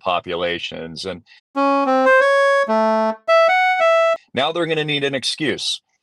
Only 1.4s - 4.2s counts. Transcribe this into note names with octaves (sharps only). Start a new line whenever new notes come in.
C#4
C4
C5
C#5
A3
E5
F#5
E5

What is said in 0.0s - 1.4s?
populations. And